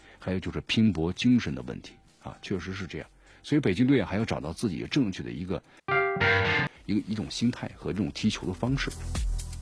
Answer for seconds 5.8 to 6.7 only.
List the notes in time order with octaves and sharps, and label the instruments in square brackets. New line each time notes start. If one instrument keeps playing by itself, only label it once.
[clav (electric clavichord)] G4 F5
[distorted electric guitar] G2 [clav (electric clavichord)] A#4 G5
[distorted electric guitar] D3 F3